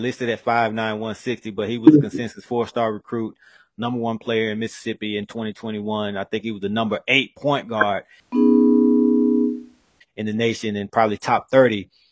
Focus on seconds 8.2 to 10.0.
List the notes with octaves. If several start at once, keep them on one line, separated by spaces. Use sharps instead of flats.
B3 C#4 D#4 G#4